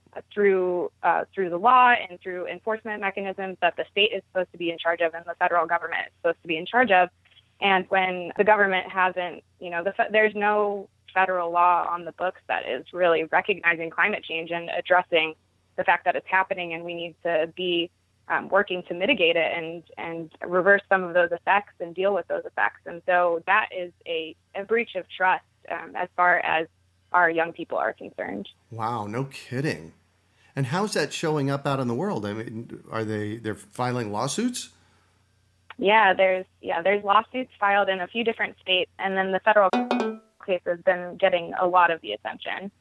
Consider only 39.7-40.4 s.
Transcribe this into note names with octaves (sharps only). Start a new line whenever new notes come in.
B3
B3
A3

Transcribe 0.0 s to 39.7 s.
through uh, through the law and through enforcement mechanisms that the state is supposed to be in charge of and the federal government is supposed to be in charge of. And when the government hasn't, you know, the, there's no federal law on the books that is really recognizing climate change and addressing the fact that it's happening, and we need to be um, working to mitigate it and and reverse some of those effects and deal with those effects. And so that is a, a breach of trust um, as far as our young people are concerned. Wow, no kidding. And how's that showing up out in the world? I mean, are they they're filing lawsuits? Yeah, there's yeah, there's lawsuits filed in a few different states, and then the federal